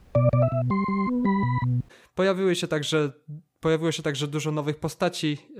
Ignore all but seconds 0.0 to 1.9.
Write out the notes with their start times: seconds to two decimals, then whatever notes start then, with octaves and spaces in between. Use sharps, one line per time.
0.15 B2 D5
0.33 B2 D5
0.42 E5
0.52 B2
0.70 G3 C6
0.88 G3
1.07 B3
1.25 G3 B5
1.43 B2
1.62 B2